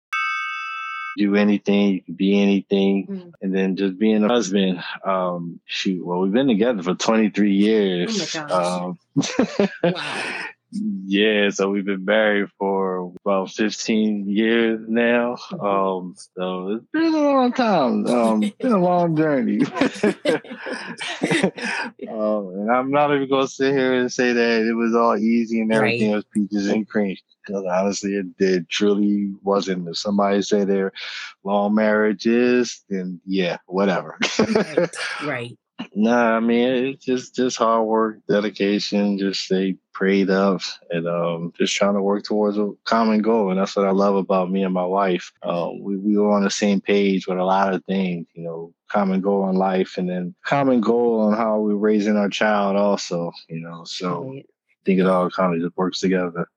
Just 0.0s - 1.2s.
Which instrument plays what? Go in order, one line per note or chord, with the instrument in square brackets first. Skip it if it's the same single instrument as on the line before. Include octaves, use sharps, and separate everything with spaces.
[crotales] D#6 E6 G6 C#7 E7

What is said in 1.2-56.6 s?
do anything, you can be anything. Mm. And then just being a husband, um, shoot, well, we've been together for 23 years. Oh um, wow. Yeah, so we've been married for about 15 years now. Um, so it's been a long time. Um, it's been a long journey. um, and I'm not even going to sit here and say that it was all easy and everything right. was peaches and cream. Because honestly, it did truly wasn't. If somebody say they're long marriages, then yeah, whatever. right. right. Nah, I mean it's just just hard work, dedication, just stay prayed up, and um, just trying to work towards a common goal. And that's what I love about me and my wife. Uh, we we were on the same page with a lot of things, you know, common goal in life, and then common goal on how we're raising our child, also, you know. So right. I think it all kind of just works together.